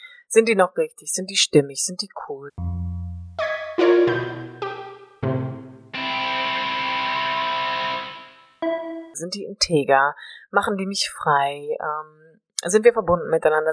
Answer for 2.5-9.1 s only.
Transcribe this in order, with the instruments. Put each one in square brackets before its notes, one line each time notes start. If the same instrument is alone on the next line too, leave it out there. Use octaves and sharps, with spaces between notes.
[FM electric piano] F2
[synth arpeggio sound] D#5 C#6 G#6 B6
E4 F4 A#4 C#5 D5
B2 E4 G6
G4
A2 C3
[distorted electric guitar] C4 E4
[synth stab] E4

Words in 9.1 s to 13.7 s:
Sind die integer? Machen die mich frei? Ähm, sind wir verbunden miteinander?